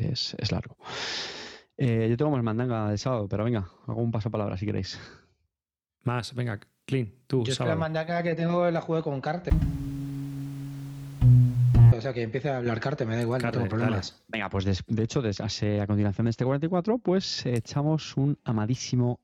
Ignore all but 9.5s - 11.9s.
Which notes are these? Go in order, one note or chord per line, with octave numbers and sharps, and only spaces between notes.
D#3
C#3
B2
A#2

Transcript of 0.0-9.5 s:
sí, es, es largo. Eh, yo tengo más mandanga de sábado, pero venga, hago un paso palabra si queréis. Más, venga, Clean, tú, Yo es que la mandanga que tengo la jugué con Carte,